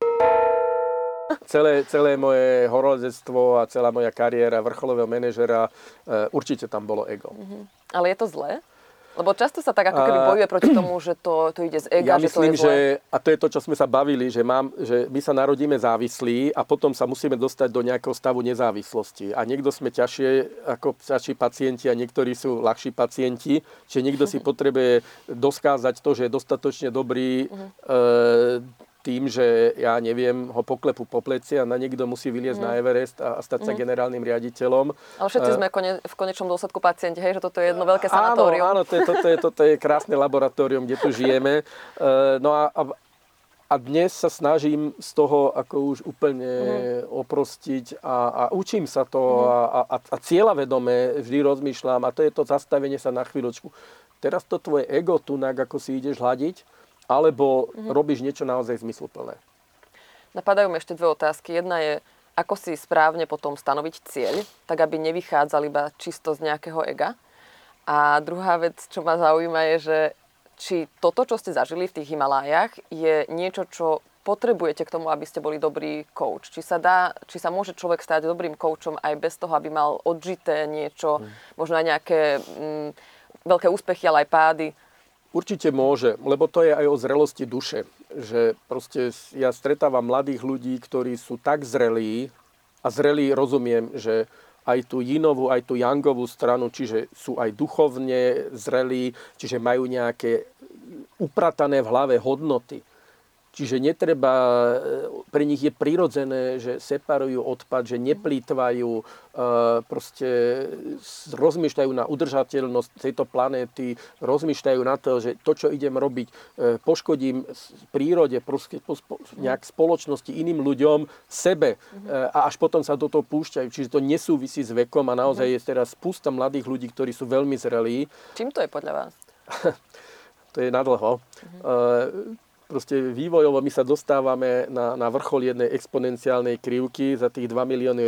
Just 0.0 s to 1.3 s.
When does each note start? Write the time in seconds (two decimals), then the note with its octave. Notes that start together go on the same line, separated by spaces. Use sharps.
0.02 A#4
0.20 B4 E5 A5